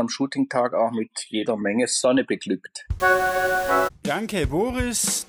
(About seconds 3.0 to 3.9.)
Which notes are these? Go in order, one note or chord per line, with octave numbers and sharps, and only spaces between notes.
F#4 C#5 F#5
F#4 C#5 F#5
C#4 F#4 B4 E5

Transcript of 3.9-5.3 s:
Danke, Boris.